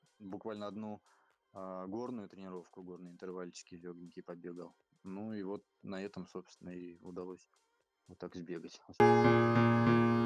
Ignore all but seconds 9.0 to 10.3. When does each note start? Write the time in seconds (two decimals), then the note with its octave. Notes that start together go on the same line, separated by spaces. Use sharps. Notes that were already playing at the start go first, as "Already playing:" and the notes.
Already playing: A#2 G#4
9.24 A#2
9.55 A#2
9.86 A#2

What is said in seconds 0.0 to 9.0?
буквально одну э, горную тренировку, горные интервальчики легенькие побегал. Ну и вот на этом, собственно, и удалось вот так сбегать